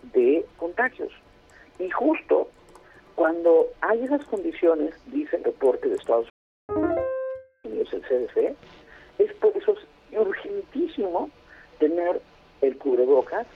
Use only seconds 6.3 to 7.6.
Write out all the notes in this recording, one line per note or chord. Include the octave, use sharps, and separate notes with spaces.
G#4
D#4
F4
E5
C5